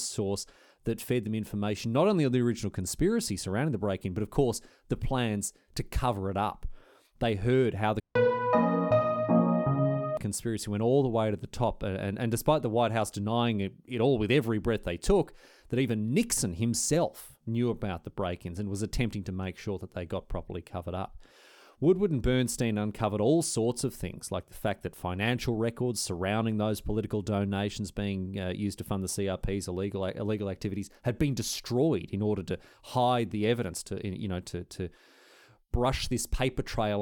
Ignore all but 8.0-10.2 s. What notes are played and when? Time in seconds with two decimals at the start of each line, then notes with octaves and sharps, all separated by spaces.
8.15 A#2 B4
8.53 F3 A#3 C#4 D#5
8.91 A#2 D#5
9.29 F3 A#3 C#4
9.66 C#3